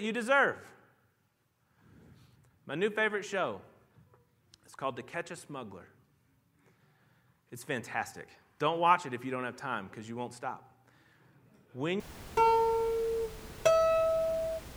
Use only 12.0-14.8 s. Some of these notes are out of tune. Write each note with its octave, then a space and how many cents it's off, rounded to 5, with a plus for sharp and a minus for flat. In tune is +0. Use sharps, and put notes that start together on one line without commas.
A#4 -45
E5 -25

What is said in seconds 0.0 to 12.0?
you deserve. My new favorite show is called To Catch a Smuggler. It's fantastic. Don't watch it if you don't have time because you won't stop. When